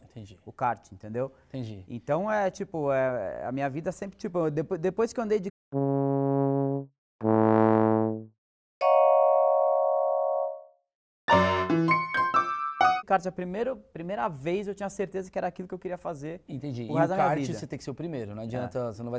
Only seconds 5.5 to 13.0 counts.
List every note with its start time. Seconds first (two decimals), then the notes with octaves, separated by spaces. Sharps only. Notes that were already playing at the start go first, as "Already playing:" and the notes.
5.74 C#3
7.23 A2
8.81 C#5 D#5 F5 F#5 A#5 C#6
11.28 F#2 D5 A#5 A6
11.70 E3
11.88 C6 C#7
12.14 C6 G6
12.34 D6 E6
12.81 F#5 D#6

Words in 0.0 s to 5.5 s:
Entendi. O kart, entendeu? Entendi. Então é tipo, é, a minha vida sempre, tipo, depois, depois que eu andei de